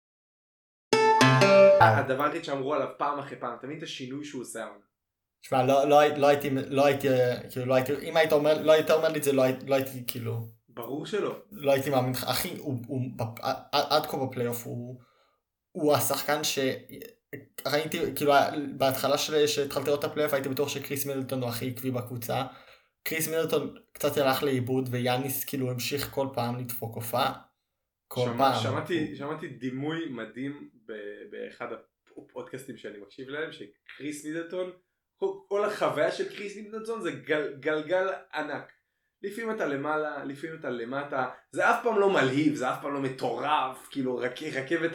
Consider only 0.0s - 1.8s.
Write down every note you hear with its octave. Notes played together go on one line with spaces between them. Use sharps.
A4
C3
G3